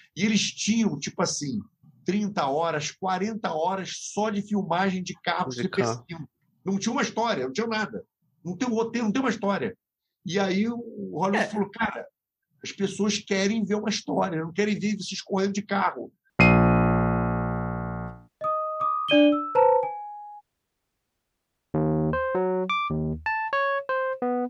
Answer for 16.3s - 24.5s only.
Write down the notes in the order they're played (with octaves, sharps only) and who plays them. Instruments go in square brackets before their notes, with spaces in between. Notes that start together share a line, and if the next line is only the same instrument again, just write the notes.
[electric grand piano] A#1 C7 D#7
[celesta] D#5 D#6
D6 D#6
D4 D5 D#7 G7
E6
B4 C5 A5 A#5
G#5
[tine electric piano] D#2
C5
F#3
D6
D#2
A5
C#5
C5
B3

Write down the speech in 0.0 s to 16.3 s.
E eles tinham, tipo assim, 30 horas, 40 horas só de filmagem de carros De carro. Não tinha uma história, não tinha nada. Não tem um roteiro, não tem uma história. E aí o Hollywood falou, cara, as pessoas querem ver uma história, não querem ver vocês correndo de carro.